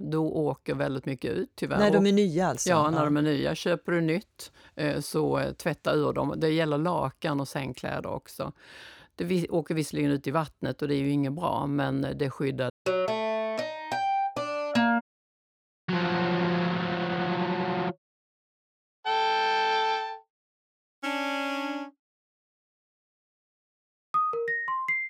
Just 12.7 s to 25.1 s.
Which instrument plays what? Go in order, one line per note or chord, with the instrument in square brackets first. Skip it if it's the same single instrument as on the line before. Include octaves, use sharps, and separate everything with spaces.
[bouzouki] F#3
A3
D#4
G5
D4
A#3
[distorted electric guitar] F3 F#3
[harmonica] A4 G5 A5
[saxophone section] C#4 D4
[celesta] D#6
A#4
A#6
C6
C7